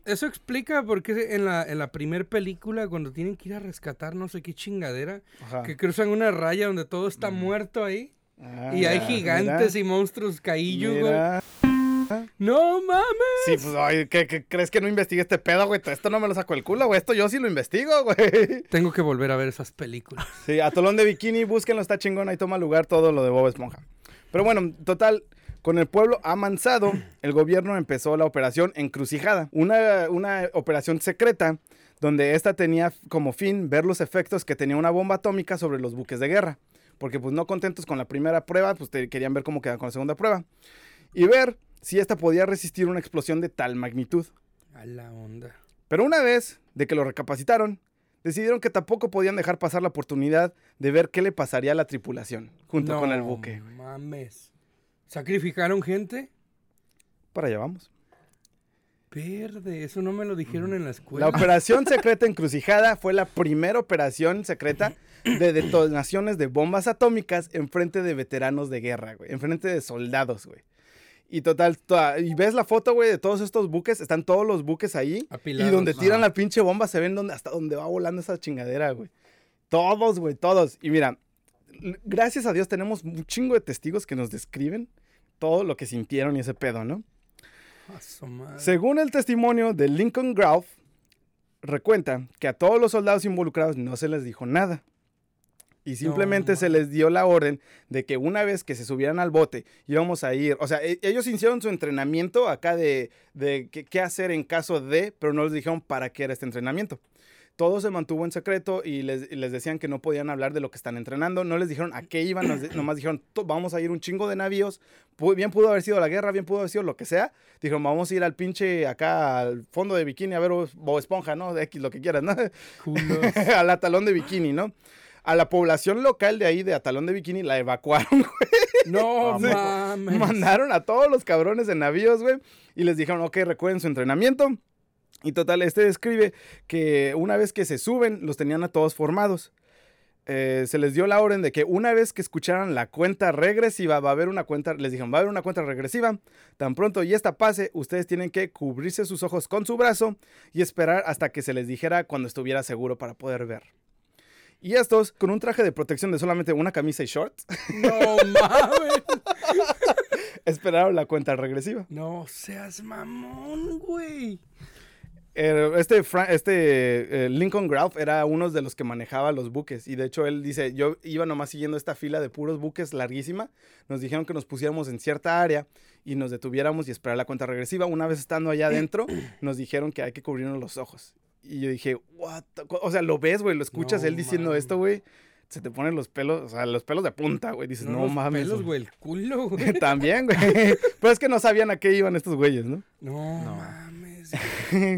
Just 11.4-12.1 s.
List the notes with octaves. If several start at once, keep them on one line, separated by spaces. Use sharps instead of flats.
C4